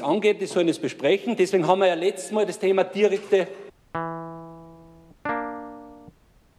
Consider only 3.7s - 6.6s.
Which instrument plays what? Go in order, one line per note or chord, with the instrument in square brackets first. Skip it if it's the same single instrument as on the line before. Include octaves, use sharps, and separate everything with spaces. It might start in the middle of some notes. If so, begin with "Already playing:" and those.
[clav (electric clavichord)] E3
A#3 D4